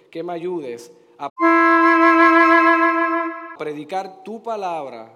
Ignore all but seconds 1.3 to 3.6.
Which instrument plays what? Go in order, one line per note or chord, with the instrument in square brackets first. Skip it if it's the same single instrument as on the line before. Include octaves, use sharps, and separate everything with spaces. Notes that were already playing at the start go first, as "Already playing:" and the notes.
[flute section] E4 C6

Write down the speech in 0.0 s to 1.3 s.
que me ayudes a